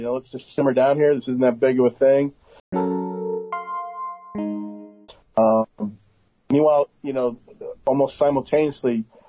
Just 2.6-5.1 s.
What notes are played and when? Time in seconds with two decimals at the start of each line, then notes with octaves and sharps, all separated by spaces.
2.72 F#3 C#4 F#4 A4 A#4
3.52 F5 C6
4.35 G#3 D#4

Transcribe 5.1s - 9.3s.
Um, meanwhile, you know, almost simultaneously,